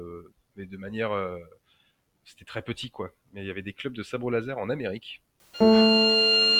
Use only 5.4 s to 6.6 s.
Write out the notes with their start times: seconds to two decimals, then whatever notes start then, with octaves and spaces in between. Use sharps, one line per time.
5.60 A3 F6